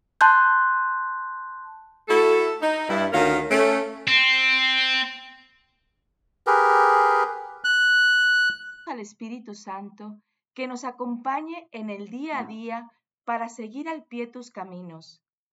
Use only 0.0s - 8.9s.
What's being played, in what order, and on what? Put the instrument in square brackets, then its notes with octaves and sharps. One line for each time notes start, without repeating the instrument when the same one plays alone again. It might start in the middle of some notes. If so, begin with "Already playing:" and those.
[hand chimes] A5 C6 F#6 G6
[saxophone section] A3 E4 F#4 A4
D#4
G2 E4
D2 D#3 C#4 F4 A#4 F5
A3 C#4
[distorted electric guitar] C4
[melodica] G4 G#4 A#4 B4
[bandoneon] F#6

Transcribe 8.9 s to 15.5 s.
al Espíritu Santo que nos acompañe en el día a día para seguir al pie tus caminos,